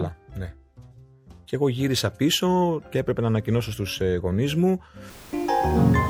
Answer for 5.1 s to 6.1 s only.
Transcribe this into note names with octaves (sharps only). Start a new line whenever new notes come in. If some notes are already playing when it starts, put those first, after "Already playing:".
D4 F4
A#4 C5 G5 G#5 A#5
D#2 F#4
A#2 C#3 E3 F#3 A#3
F2 C6 A6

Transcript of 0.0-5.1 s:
απλά. Ναι. Και εγώ γύρισα πίσω και έπρεπε να ανακοινώσω στους γονείς μου